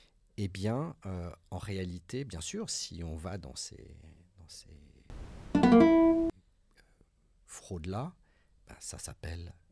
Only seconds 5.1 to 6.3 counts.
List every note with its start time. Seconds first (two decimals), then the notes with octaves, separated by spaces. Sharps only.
5.55 D4
5.63 B3
5.72 A#3
5.80 E4